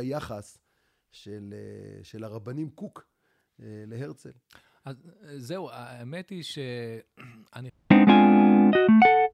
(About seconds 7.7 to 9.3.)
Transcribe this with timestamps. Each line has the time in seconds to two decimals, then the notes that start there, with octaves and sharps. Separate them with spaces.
7.91 G#3 B3 C4 D4 D#4
8.07 G#3 B3 C4 D4 F4 G#5
8.73 F#4 D#5
8.89 A3
9.02 A4 F#5